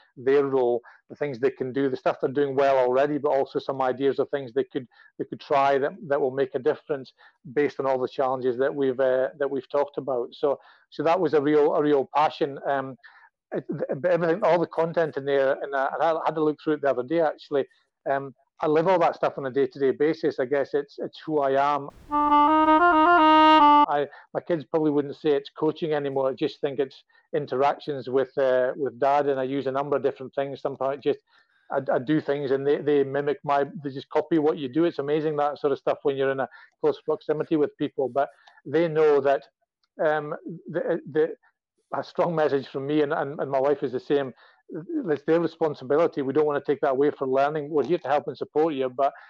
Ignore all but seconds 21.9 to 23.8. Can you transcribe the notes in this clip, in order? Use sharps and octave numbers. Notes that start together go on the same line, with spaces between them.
D4
D4
D#4
D#4
F4
D#4
F4
D#4
D4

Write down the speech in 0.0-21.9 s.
their role, the things they can do, the stuff they're doing well already, but also some ideas of things they could they could try that, that will make a difference based on all the challenges that we've uh, that we've talked about. So so that was a real a real passion. Um, everything, all the content in there, and I had to look through it the other day actually. Um, I live all that stuff on a day-to-day basis. I guess it's it's who I am.